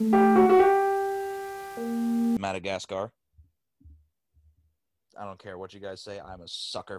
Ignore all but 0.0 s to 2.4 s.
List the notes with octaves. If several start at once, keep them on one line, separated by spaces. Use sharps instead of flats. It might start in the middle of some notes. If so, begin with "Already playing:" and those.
Already playing: A3
G4
F#4
F#4
G4
A#3